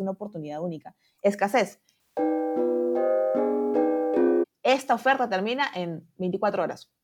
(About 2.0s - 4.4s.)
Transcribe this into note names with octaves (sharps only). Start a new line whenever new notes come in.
D#4 B4 D5 G5
B3 F4 B4 D5
G4 C5 D#5 G5
B3 D4 G#4 D5 G#5
D#4 B4 D5 G5
C4 F4 G#4 D5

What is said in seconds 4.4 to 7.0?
esta oferta termina en 24 horas.